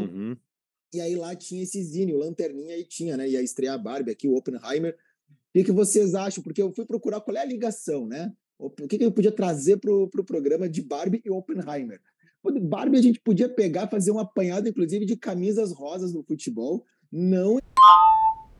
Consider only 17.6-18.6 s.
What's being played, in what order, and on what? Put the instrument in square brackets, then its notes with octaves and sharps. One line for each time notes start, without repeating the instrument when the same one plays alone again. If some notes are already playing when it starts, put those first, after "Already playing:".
[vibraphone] C6
D#6
A5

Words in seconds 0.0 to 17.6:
Uhum. E aí lá tinha esse zine, o Lanterninha aí tinha, né? Ia estrear a Barbie aqui, o Oppenheimer. O que, que vocês acham? Porque eu fui procurar qual é a ligação, né? O que, que eu podia trazer para o pro programa de Barbie e Oppenheimer? Barbie a gente podia pegar, fazer um apanhado, inclusive, de camisas rosas no futebol, não